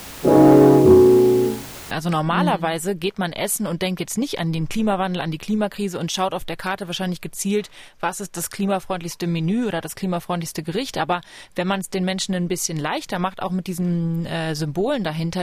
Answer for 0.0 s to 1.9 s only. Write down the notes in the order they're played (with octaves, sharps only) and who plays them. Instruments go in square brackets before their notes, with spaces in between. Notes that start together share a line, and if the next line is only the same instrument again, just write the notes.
[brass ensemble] C#3 [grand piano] F#3 B3 D#4 F#4
[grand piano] B2 A3 C#4 F#4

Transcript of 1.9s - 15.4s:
Also normalerweise mhm. geht man essen und denkt jetzt nicht an den Klimawandel, an die Klimakrise und schaut auf der Karte wahrscheinlich gezielt, was ist das klimafreundlichste Menü oder das klimafreundlichste Gericht. Aber wenn man es den Menschen ein bisschen leichter macht, auch mit diesen äh, Symbolen dahinter,